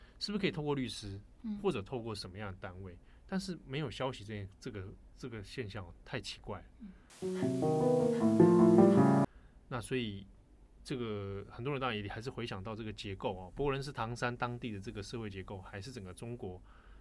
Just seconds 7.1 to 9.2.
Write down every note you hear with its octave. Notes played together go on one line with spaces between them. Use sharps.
F#3
C3
D#3
B3
A#3
A2
F3
A2
G3
C#3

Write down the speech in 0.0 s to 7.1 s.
是不是可以透过律师，或者透过什么样的单位？但是没有消息，这这个这个现象太奇怪了。